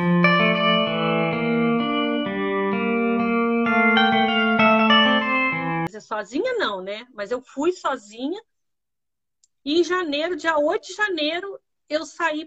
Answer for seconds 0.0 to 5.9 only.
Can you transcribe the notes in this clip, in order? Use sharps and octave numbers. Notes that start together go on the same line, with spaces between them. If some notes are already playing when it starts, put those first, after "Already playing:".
Already playing: F3
D5
A3
D5
E3
A#3
D4
G3
A#3
A#3
A3 F5
G5
A3
F5
A3 E5
E5
D5
C4
C5
E3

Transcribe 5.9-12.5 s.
dizer, sozinha não, né? Mas eu fui sozinha. E em janeiro, dia 8 de janeiro, eu saí